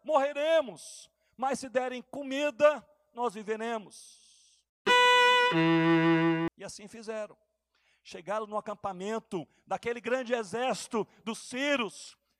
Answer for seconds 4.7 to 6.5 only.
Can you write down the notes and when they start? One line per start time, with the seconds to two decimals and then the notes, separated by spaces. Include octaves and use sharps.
4.87 B4
5.54 E3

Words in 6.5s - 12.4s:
E assim fizeram. Chegaram no acampamento daquele grande exército dos Círios,